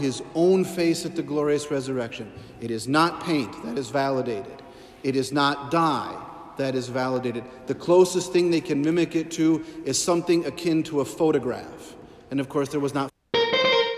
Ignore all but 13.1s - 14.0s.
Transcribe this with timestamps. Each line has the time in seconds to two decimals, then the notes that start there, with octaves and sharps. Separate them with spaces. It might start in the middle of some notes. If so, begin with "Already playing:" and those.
13.35 A#4
13.53 C5
13.65 C5
13.72 A#4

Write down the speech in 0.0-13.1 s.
his own face at the glorious resurrection. It is not paint, that is validated. It is not dye, that is validated. The closest thing they can mimic it to is something akin to a photograph. And of course, there was not